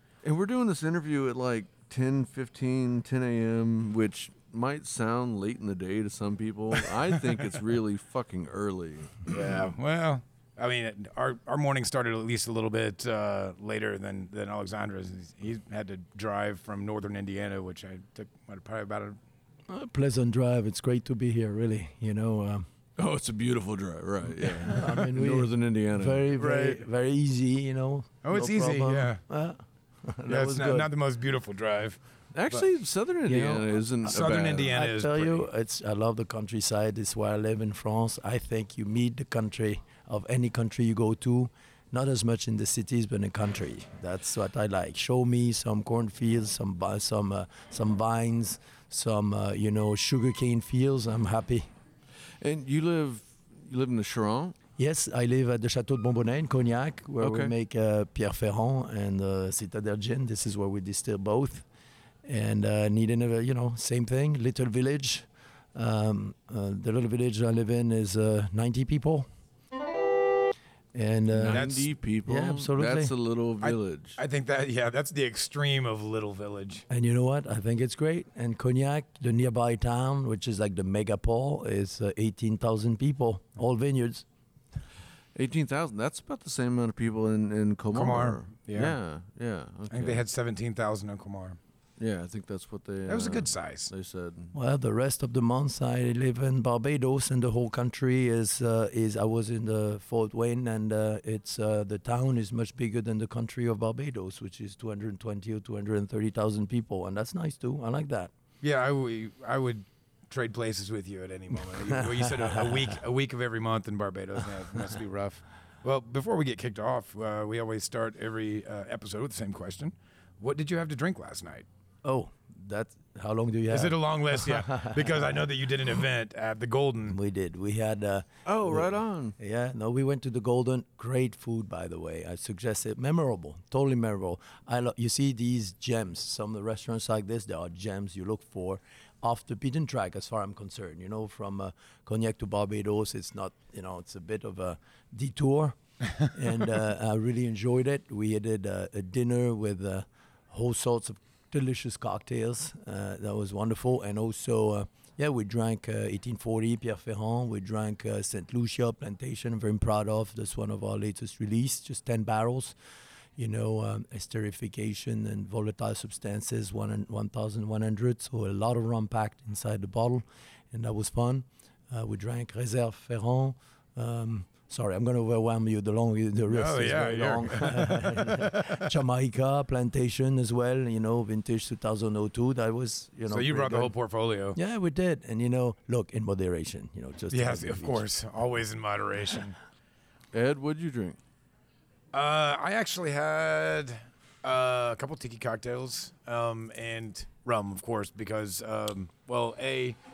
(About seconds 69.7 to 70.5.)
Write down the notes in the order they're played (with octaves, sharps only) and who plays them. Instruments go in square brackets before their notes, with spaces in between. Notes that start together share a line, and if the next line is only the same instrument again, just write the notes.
[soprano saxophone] C4
D4
E4
[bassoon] E3 [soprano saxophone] G4